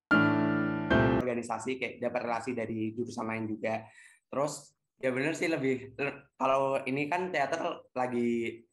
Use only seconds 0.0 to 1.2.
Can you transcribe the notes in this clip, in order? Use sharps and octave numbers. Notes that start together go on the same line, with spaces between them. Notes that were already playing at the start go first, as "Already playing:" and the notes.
A2 E3 A3 D4 F6
C2 A#2 A3 C4 G6